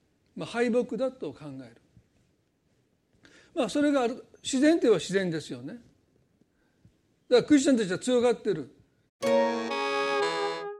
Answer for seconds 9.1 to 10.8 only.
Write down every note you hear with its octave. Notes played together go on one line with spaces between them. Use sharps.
A2 A#3 A#4 C#5
C#4 G#4
E3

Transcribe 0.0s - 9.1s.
まあ、敗北だと考える。まあそれが自然といえば自然ですよね。だからクリスチャンたちは強がってる。